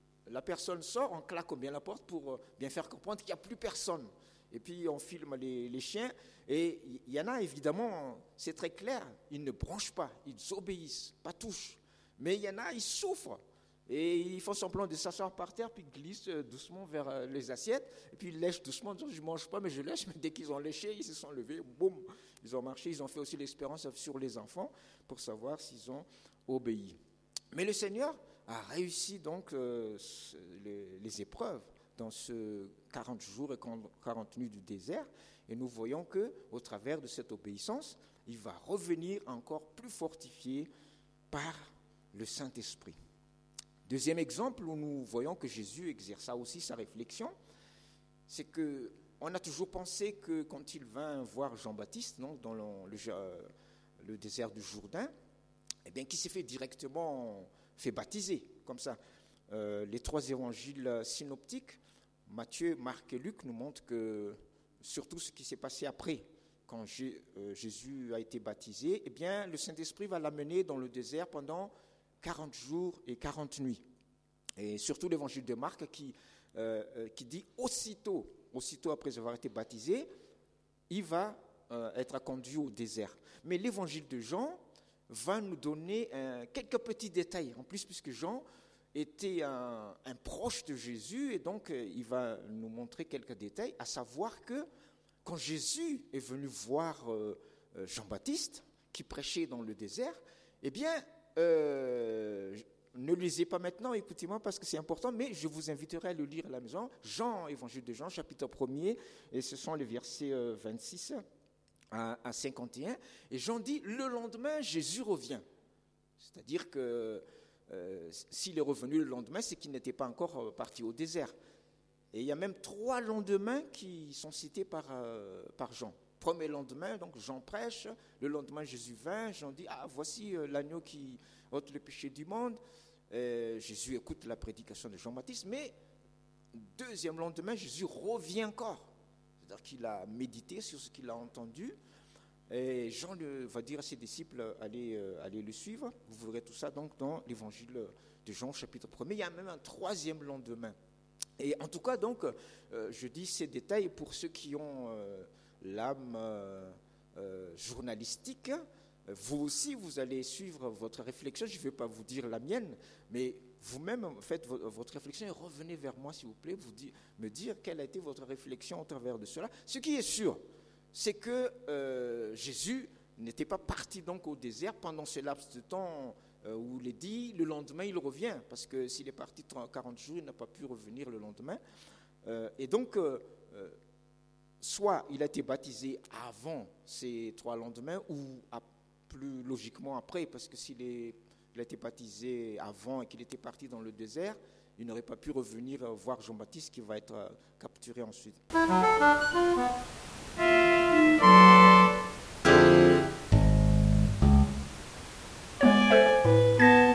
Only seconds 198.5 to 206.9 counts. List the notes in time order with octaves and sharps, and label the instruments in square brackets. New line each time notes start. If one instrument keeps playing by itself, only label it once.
[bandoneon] E4
F#3
A4
D4
F#6
F4
B3
[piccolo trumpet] F4 [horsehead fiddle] E5
[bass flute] D#4 [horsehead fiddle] E5
[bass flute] F#3 [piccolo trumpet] A4 [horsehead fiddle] B4 D5 [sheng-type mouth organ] C6
[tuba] F2 [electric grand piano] D3 G#4 F6 [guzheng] E4 G4
[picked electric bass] G#1
C#2
[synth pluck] G#3 B3 C#5 [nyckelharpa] D5 G#5
[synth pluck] A4 C5 E5
[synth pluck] A2 [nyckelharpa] B4
[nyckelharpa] B3 A5 [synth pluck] G#6 A#6